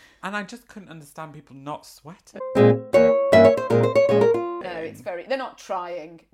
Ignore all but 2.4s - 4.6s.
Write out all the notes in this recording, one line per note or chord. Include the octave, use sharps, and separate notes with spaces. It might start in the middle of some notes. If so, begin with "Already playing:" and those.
Already playing: C5
A#2 G#3 C4
E2 E3 A#3 C#5
G2 E3 A#3 C#4 E5
C#5
C5
A#2 G#3 C4 A#4
C5
C#5
A#2 F3 G#3 C#4 C#5
A#4
F4